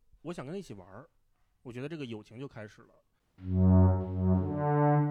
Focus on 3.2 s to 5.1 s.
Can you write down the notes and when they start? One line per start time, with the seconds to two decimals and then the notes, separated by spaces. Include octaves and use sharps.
3.40 F#2
4.03 F#2
4.36 D3